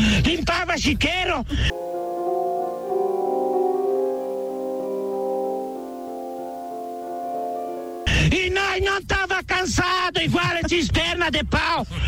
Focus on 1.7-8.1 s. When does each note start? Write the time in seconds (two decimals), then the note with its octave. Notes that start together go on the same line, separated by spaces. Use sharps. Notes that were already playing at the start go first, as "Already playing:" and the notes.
Already playing: F3 D4 G#4 B4
1.94 A#3 D4 F4
2.17 F4
2.26 F3 F#4
2.47 F4
2.57 A#3 D4 F4
2.83 G4
2.89 G3 F#4
3.21 C4 D#4
3.53 G3 F#4
3.74 G4
3.84 C4 D#4 G4
3.95 G#4
4.16 G3 D5
4.48 C4 D#4
4.80 G3 D#5
5.12 C4 D#4
5.43 A3
5.75 D4 F4
6.07 A3
6.38 D4 F4
6.71 A3
7.02 D4 F4
7.23 D5
7.34 A3 D#5
7.55 D5
7.66 D4 F4
7.76 C#5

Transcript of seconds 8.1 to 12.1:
E nós não tava cansado igual esses pernas de pau